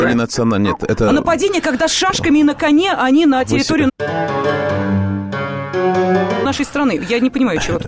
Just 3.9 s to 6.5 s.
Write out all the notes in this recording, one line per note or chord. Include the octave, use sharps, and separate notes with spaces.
D3
E3
C#3
D3
C#3
G2
C#3
F#3
F#3
G3
A#3